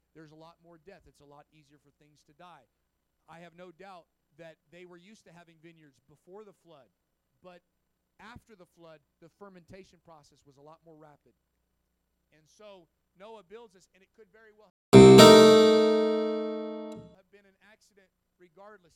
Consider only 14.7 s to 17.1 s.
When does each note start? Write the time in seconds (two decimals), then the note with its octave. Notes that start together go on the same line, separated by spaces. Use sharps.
14.93 C2 C3
15.18 A3 D#4 A#4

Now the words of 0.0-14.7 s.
there's a lot more death. It's a lot easier for things to die. I have no doubt that they were used to having vineyards before the flood, but after the flood, the fermentation process was a lot more rapid. And so Noah builds this, and it could very well